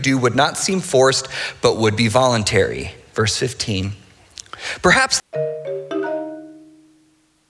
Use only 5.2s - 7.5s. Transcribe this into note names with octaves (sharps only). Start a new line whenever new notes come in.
D3 A#4 D#5 E5
G4 C#5
D#4 E4 G4 E5
D#5 F5 A#5 F#6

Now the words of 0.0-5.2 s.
do would not seem forced but would be voluntary. Verse 15. Perhaps